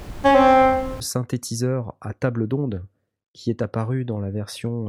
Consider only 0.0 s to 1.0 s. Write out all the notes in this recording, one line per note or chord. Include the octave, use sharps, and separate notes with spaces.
C#4
C4